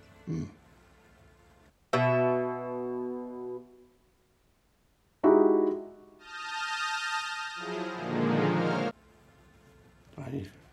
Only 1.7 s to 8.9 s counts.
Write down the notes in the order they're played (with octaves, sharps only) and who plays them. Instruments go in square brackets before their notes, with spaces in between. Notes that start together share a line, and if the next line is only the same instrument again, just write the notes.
[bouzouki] B2 E5
[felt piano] G#3 D#4 E4 F#4 G4
[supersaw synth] A5 D#6 F6 G6 A#6
F3 F#3 E4 G#4
A#2 D3 D#3 F3 G#3 A#3
A#4 C5 C#5 F5 F6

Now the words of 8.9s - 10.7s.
I,